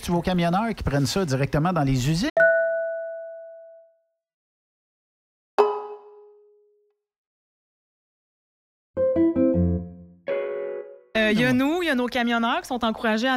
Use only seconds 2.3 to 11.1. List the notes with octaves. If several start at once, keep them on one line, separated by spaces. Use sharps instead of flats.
E5 F#6
G#4 B5
C5
E4
C4
F2
F#4 G#4 B4 C#5